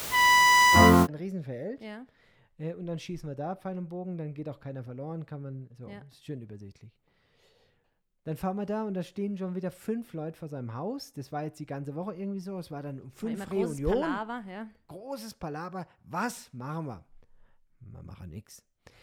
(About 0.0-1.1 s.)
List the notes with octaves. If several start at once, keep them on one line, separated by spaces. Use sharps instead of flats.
B5
F2 F3 A3